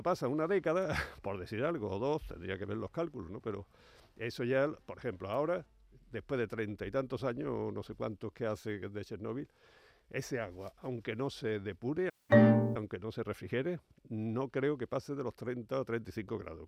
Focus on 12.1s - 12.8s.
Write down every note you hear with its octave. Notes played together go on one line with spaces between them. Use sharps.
A#2 A3 D4 G4 D5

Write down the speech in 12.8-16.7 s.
aunque no se refrigere, no creo que pase de los 30 o 35 grados,